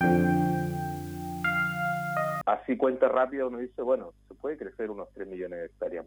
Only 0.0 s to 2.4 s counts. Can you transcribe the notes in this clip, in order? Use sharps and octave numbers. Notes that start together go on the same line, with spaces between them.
F2 D3 F3 G5
F5
D#5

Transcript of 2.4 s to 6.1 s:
así cuenta rápido, uno dice, bueno, se puede crecer unos 3 millones de hectáreas